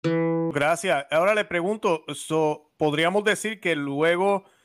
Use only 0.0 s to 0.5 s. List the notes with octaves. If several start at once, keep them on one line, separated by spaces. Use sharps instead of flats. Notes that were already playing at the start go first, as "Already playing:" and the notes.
E3